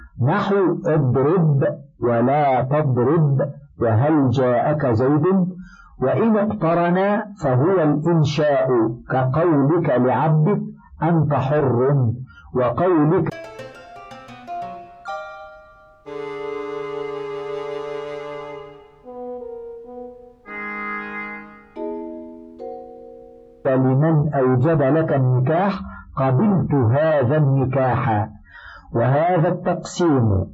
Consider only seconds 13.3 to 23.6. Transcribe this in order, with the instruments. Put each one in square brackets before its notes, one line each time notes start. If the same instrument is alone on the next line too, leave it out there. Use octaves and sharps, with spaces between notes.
[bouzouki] E4
A4
C4
F5
G4
C4
B3
F4
F#3
[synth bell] D#5 G5 D6 F6
[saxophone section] D3 G#4
[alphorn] B3
A#4
B3
[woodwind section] D#3 G#3 C#4 G#4
[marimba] B3 E4 F#4 G#4 D#5 A5
F#4 A#4 C5 F#5